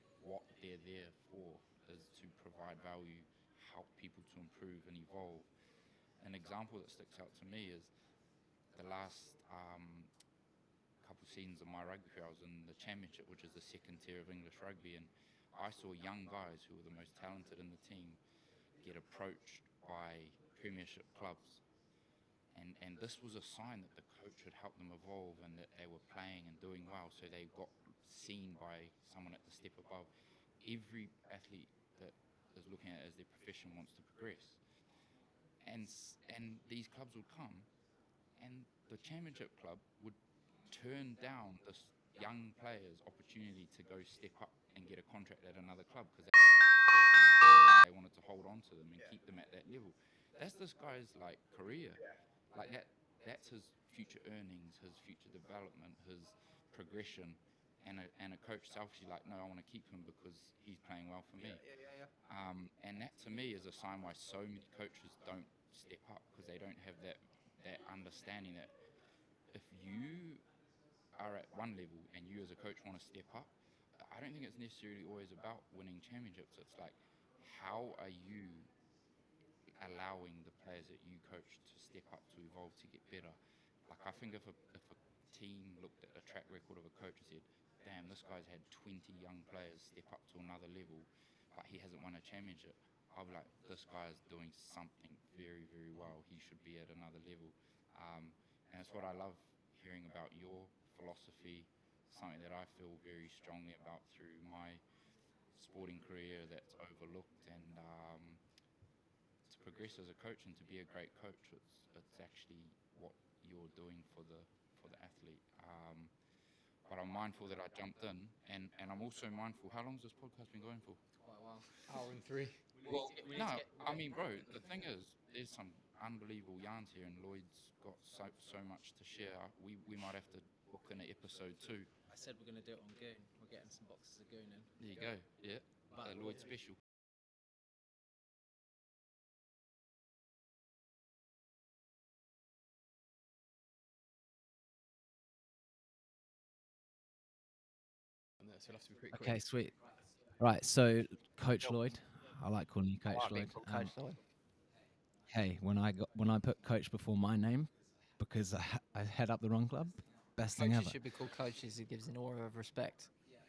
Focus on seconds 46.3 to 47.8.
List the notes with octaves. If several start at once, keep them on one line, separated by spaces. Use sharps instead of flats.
C#6 A#6
G6
C#6
G6
D6
G6